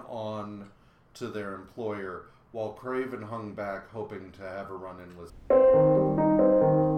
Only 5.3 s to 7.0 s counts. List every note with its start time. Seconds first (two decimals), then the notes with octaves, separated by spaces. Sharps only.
5.50 C4
5.74 D#3
5.96 G3
6.18 D#4
6.39 C4
6.61 D#3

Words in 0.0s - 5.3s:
on to their employer, while Kraven hung back, hoping to have a run in with